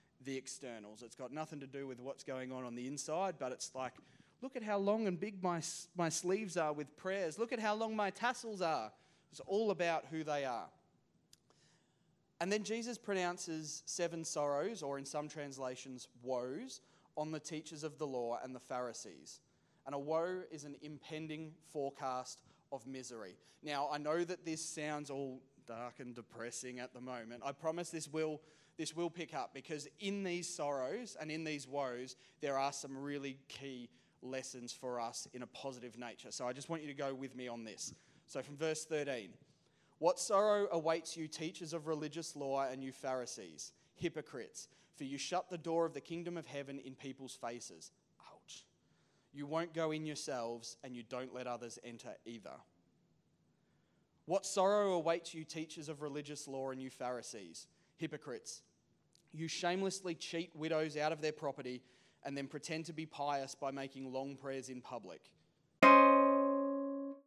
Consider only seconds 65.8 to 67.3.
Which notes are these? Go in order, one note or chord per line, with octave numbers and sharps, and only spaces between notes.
C#4 C5 D#5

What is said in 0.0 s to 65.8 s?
the externals. It's got nothing to do with what's going on on the inside, but it's like, look at how long and big my, my sleeves are with prayers. Look at how long my tassels are. It's all about who they are. And then Jesus pronounces seven sorrows, or in some translations, woes, on the teachers of the law and the Pharisees. And a woe is an impending forecast of misery. Now, I know that this sounds all dark and depressing at the moment. I promise this will, this will pick up because in these sorrows and in these woes, there are some really key lessons for us in a positive nature. So I just want you to go with me on this. So from verse 13 What sorrow awaits you, teachers of religious law, and you Pharisees, hypocrites, for you shut the door of the kingdom of heaven in people's faces. Ouch. You won't go in yourselves, and you don't let others enter either. What sorrow awaits you, teachers of religious law, and you Pharisees, hypocrites! You shamelessly cheat widows out of their property and then pretend to be pious by making long prayers in public.